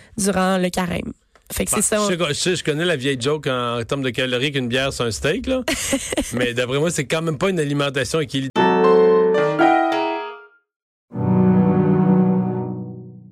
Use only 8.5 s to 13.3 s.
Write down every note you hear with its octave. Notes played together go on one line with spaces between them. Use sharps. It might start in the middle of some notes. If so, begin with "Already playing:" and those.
G#1 F#3 A4
C5 C6
D#3 D5
E4 D#5 F#5 G5 F6
A#3 G#4
G2 B2 D#3 F#3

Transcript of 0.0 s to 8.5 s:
durant le carême. Fait que c'est ça. Je, connais la vieille joke en, termes de calories qu'une bière, c'est un steak, là. mais d'après moi, c'est quand même pas une alimentation équilibrée.